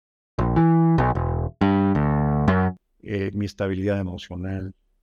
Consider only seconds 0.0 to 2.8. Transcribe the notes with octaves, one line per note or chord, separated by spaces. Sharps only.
A#1
E3
B1
E1
G2
D2
F#2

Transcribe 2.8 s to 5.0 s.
eh, mi estabilidad emocional,